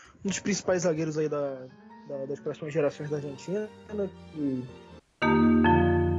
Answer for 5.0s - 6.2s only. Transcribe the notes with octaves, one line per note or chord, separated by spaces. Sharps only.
F2 D#3 A#3 D#4 G4
F2 D3 F3